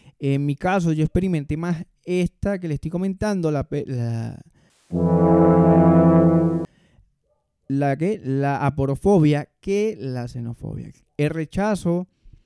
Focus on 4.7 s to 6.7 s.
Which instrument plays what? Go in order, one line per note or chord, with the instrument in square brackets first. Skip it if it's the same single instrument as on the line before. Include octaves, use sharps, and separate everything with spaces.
[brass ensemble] F2 E3